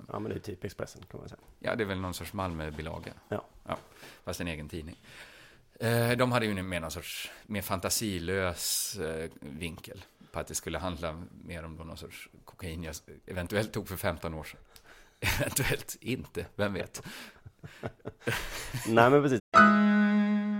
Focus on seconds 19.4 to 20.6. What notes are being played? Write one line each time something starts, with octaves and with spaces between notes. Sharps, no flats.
G#3 E5 D#6 F#6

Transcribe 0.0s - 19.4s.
Ja, men det är typ Expressen kan man säga. Ja, det är väl någon sorts Malmöbilaga. Ja. Ja, fast en egen tidning. Eh, De hade ju mer någon sorts mer fantasilös eh, vinkel på att det skulle handla mer om någon sorts kokain jag eventuellt tog för 15 år sedan. Eventuellt inte, vem vet? Nej, men precis.